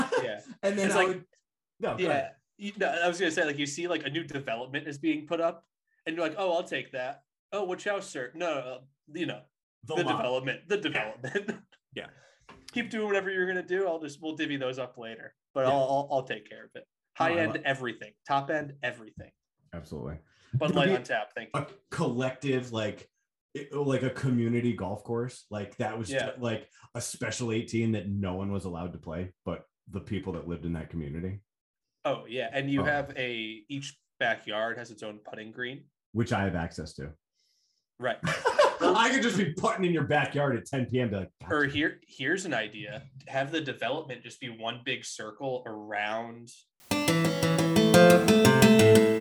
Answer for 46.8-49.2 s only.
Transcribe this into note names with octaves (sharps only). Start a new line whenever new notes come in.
D4
E3
C#4
E3
E3
A3
F3
E2
A3
C3
A3
A2
A2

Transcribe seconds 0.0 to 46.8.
yeah. and then it's I like would, no yeah you, no, i was gonna say like you see like a new development is being put up and you're like oh i'll take that. Oh which house sir? No uh, you know the, the development the development. Yeah keep doing whatever you're gonna do. I'll just we'll divvy those up later, but yeah. I'll, I'll, I'll take care of it. High no, end everything, top end everything. Absolutely. But Light on tap. Thank you. A collective like like a community golf course like that was yeah. like a special 18 that no one was allowed to play but the people that lived in that community oh yeah and you oh. have a each backyard has its own putting green which i have access to right I could just be putting in your backyard at 10 p.m. Like, or here, here's an idea: have the development just be one big circle around